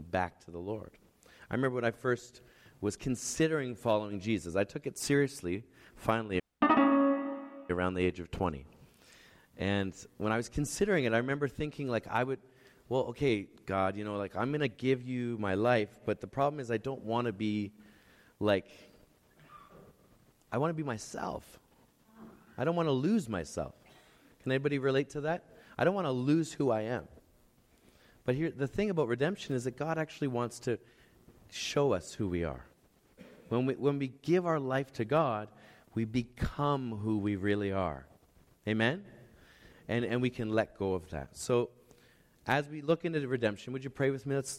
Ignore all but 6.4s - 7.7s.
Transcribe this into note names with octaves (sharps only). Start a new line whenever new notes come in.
D4
D#4
C#4